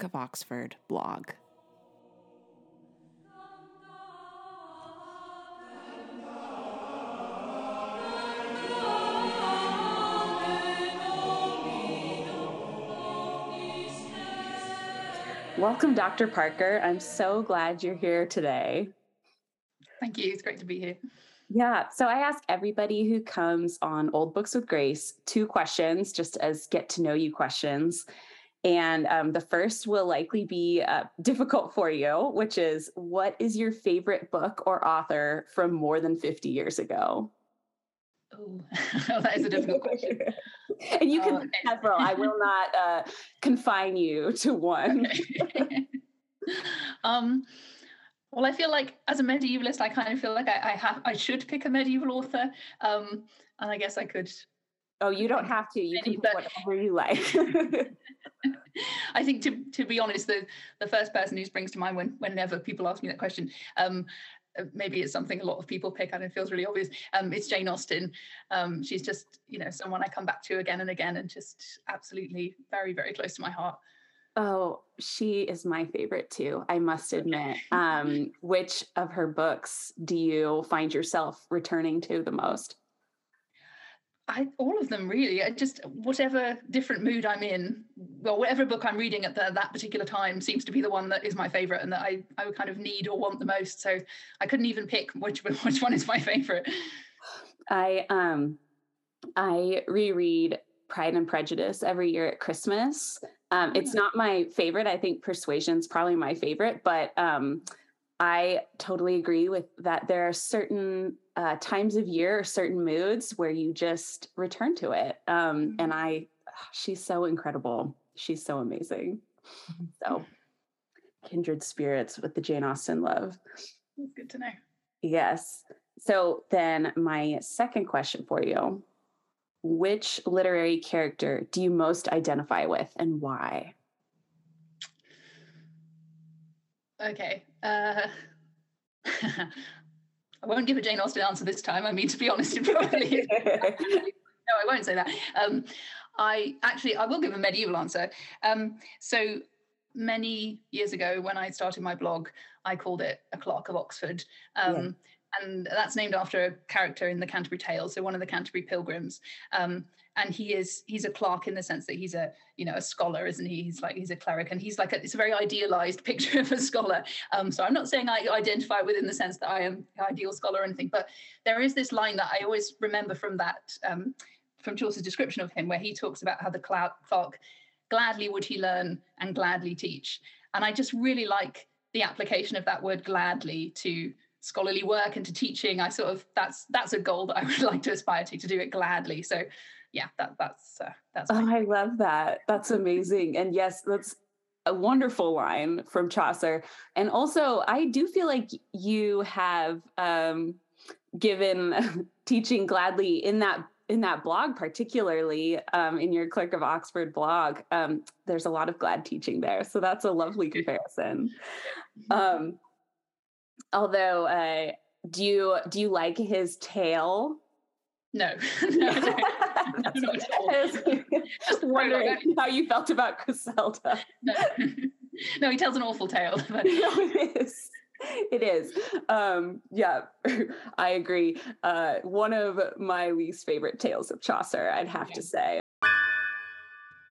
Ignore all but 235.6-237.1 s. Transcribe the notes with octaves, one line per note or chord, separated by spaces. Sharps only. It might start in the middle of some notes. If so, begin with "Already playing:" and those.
D6 F#6 G#6 A6 D#7